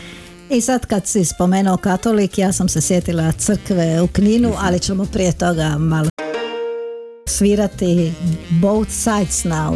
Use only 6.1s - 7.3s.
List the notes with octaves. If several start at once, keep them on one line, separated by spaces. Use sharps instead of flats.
D#3 D#4
A#3 A#4